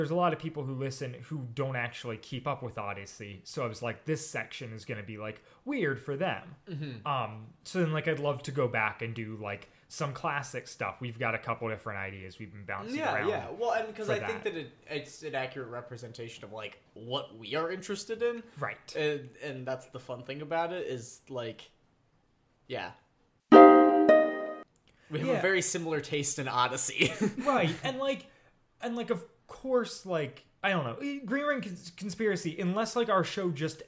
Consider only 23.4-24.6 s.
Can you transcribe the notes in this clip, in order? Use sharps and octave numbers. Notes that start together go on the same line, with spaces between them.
D#4 G4 C5 F5
D#5